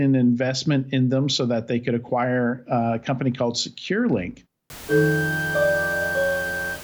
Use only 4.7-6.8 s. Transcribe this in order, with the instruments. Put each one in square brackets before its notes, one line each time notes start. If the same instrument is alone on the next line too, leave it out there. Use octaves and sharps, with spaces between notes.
[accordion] F2 G6 [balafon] D#3 D#4 A4
[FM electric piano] D5 D#5 D6
C#5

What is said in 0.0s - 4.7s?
an investment in them so that they could acquire uh, a company called SecureLink.